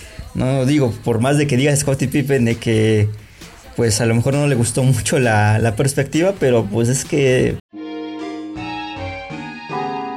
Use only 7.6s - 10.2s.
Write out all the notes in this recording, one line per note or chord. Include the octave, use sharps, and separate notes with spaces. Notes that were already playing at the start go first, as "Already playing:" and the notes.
G#2 F4 A#4
E4 G4 F5
A#1 A#2 F#5 G#5 A#5 E6
A1 F#2 C#5 G5 C6
D#2 D#3 B3 D4 G#5 A#5
A1 D3 E3 B3 G4 G#4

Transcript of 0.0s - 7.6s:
no digo, por más de que diga Scottie Pippen de que pues a lo mejor no le gustó mucho la, la perspectiva, pero pues es que,